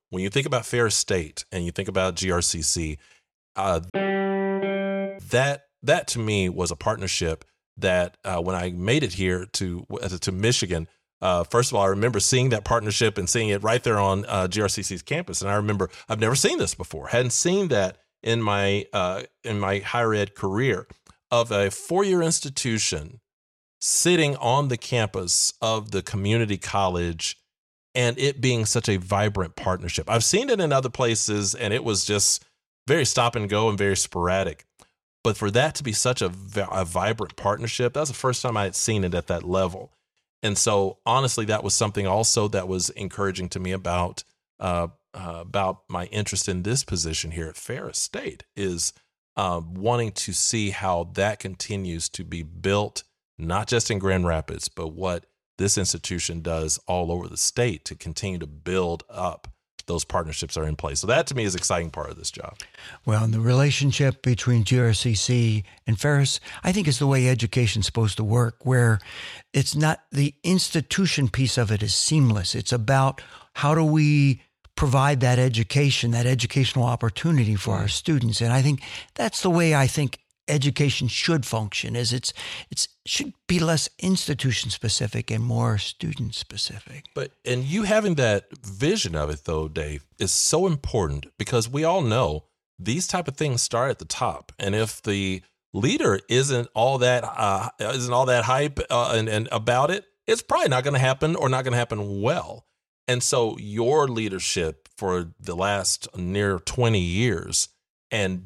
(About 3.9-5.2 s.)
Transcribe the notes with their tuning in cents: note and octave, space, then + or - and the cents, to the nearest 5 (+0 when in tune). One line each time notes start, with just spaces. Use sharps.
G3 -15
G3 -5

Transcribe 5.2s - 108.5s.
that that to me was a partnership that uh, when I made it here to to Michigan, uh, first of all, I remember seeing that partnership and seeing it right there on uh, GRCC's campus, and I remember I've never seen this before. Hadn't seen that in my uh, in my higher ed career of a four year institution sitting on the campus of the community college and it being such a vibrant partnership. I've seen it in other places and it was just very stop and go and very sporadic. But for that to be such a, a vibrant partnership, that's the first time I had seen it at that level. And so, honestly, that was something also that was encouraging to me about uh, uh, about my interest in this position here at Ferris State is uh, wanting to see how that continues to be built, not just in Grand Rapids, but what this institution does all over the state to continue to build up those partnerships are in place. So that to me is an exciting part of this job. Well, and the relationship between GRCC and Ferris, I think is the way education's supposed to work, where it's not the institution piece of it is seamless. It's about how do we provide that education, that educational opportunity for our students. And I think that's the way I think education should function is it's it's should be less institution specific and more student specific. But and you having that vision of it though dave is so important because we all know these type of things start at the top. And if the leader isn't all that uh, isn't all that hype uh, and, and about it it's probably not going to happen or not going to happen well. And so your leadership for the last near 20 years and